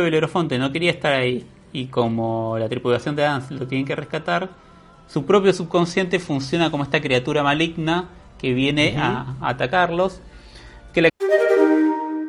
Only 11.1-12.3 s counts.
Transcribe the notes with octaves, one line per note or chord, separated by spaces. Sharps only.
G4
D#5
A#4
G4
D#4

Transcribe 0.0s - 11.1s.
de Belerofonte no quería estar ahí y como la tripulación de Adams lo tienen que rescatar, su propio subconsciente funciona como esta criatura maligna que viene a, a atacarlos. Que la